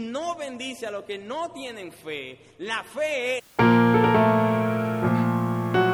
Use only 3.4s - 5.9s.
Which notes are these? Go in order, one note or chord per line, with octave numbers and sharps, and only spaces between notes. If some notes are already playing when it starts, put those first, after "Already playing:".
A#2 F3 A#3 A#4
A4
A#4
A3 A4
A#2 F3
F#3 F#4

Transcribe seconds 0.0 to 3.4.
no bendice a los que no tienen fe, la fe